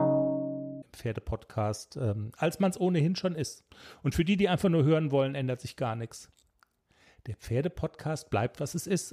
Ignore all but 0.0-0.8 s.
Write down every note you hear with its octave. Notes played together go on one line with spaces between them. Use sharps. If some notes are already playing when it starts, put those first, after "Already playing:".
Already playing: C#3 F#3 D#4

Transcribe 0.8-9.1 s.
im Pferdepodcast, ähm, als man es ohnehin schon ist. Und für die, die einfach nur hören wollen, ändert sich gar nichts. Der Pferdepodcast bleibt, was es ist.